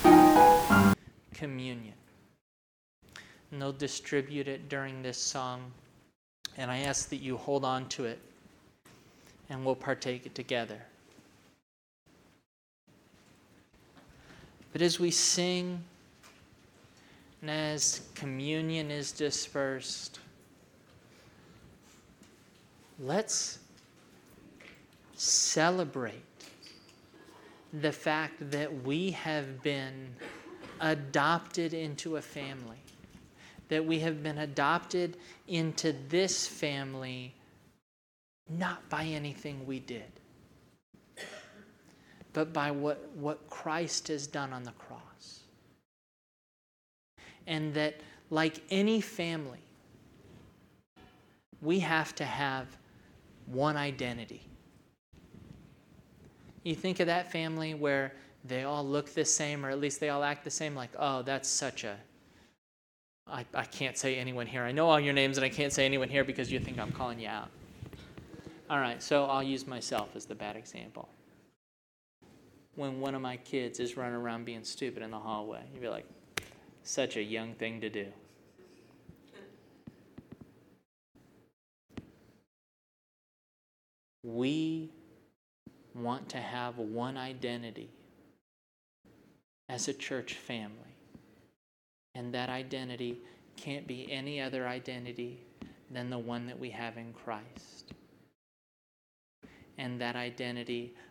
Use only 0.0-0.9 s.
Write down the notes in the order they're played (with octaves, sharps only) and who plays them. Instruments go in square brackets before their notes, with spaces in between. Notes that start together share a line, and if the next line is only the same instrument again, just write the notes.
[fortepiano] F3 D#4 [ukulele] D#5 G5 G#5
[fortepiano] B4 [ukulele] G#5
[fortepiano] G2 F6